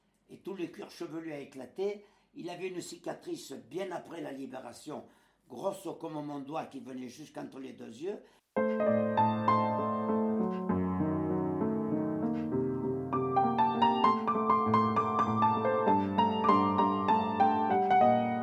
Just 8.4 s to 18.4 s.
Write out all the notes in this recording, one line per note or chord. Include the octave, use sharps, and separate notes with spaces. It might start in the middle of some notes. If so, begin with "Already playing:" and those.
A3 C5
D#5
A2 D5
A2 A5
A2 C6
A3
A3
F#3
F#2
D#3
F#3
A3
D#3
A#3
C3
C3
C3 D6
G5
A#3
A5
A#3
A#5
A3 C6
D6
A3
C6
A2
C6
A3 D6
D6
A2
A5
A3
C5
G2 A5
A3 A#5
D6
G2 C6
G2 A#5
A3 A5
A3 G5
G3 F#5
F#5
A#2 D#5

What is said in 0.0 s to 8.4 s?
Et tout le cuir chevelu a éclaté. Il avait une cicatrice bien après la libération, grosse comme mon doigt qui venait jusqu'entre les deux yeux,